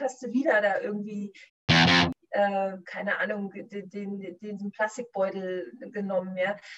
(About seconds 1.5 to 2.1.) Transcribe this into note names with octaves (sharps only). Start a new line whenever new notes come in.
E2
F2